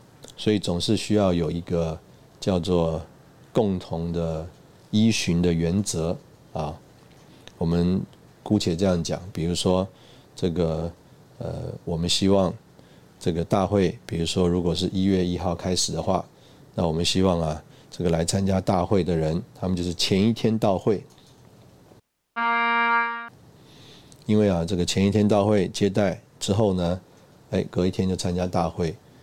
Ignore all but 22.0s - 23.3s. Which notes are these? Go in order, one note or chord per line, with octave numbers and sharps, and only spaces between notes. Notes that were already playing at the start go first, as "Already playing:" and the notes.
A#3